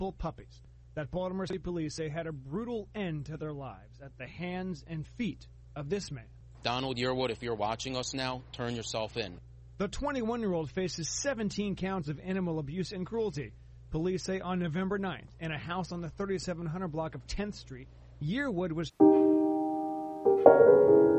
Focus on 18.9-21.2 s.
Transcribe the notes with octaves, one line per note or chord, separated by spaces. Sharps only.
D#4 G4
G4 A#4
A#4 C#5
A#4
G#4 B4
E4 G#4